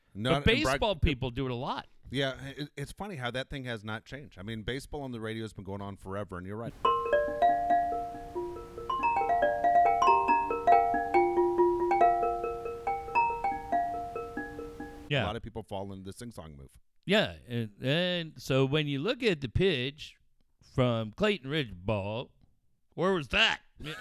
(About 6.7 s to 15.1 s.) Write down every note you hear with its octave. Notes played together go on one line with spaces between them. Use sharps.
A#4 C6
A#4
D5
D4
F5
D4
D4 F5
A#4
D4
F4
A#4
A#4
C6
D4 A#5
A#4 G5
F5
D4 D5
D4 F5
F5
A#4 G5
C6
G4 A#5
D4 A#5
A#4
F5
A#4 G5
D4
F4 G5
F4
F4
F4
G5
A#4 F5
A#4
A#4
A#4
A#4 G5
A#4
A#5
A#4
G5
D4
D4 F5
A#4
A#4
D4
A#4
D4